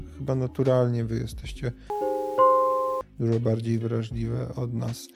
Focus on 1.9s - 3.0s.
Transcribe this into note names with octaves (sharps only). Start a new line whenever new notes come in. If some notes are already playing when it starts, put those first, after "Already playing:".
Already playing: G#4 G#5
D#4 G4 C5
D#4 C5 C6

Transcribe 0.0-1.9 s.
chyba naturalnie wy jesteście